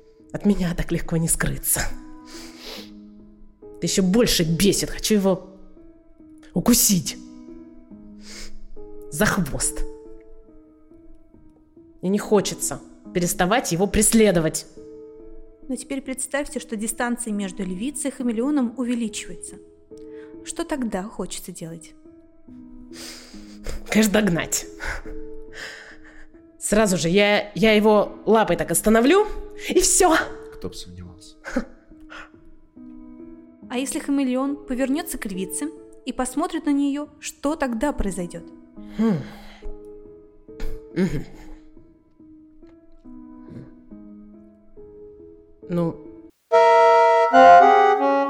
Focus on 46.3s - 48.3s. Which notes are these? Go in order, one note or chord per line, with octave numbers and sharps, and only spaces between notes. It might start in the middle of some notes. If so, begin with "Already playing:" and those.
A#4 E5
C4 F5 F#6
G4 G#4 F#5
C#4